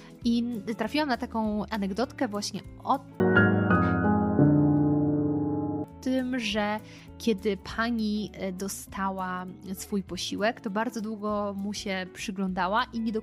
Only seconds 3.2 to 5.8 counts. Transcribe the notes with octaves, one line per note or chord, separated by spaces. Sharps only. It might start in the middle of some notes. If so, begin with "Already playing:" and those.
Already playing: G#2 F#3 A#3 F#6 A#6
G#2 F6 G#6
F2 D#6 F#6
G#3
D3